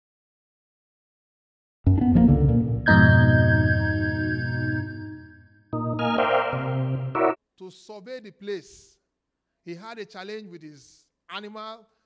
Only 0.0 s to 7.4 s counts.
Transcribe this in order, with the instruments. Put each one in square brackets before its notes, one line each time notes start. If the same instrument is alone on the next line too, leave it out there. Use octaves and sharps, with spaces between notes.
[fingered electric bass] F#2
B3 D4
A1 F3 A3 A#3
C#2 D3
A#2
[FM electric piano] F2 G#2 B2 D#4 G6 G#6
[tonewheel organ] A#2 D#4
A#3 D#5 G#5 F6
A#4 C5 D5 E5 F5 G5
C3
E4 F#4 A#4 C#5 D5 E5